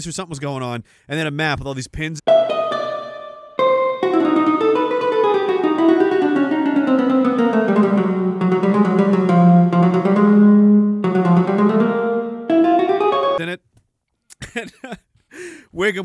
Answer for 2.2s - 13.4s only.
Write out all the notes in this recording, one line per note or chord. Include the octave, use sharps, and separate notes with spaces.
E5
D#5
D5
C5
F#4
E4
D4
D#4
D#4
D#4
A4
B4
B4
B4
A4
G#4
G4
F#4
D#4
E4
F#4
G4
F#4
D4
C#4
D#4
D4
C#4
C4
B3
C4
B3
A#3
A3
G3
G#3
G3
F#3
F#3
F#3
G3
G#3
F#3
G3
F#3
F3
F3
F#3
F#3
G3
G#3
F#3
F#3
F3
F#3
G3
G#3
A3
A#3
E4
F4
F#4
G4
G#4
C#5
C#5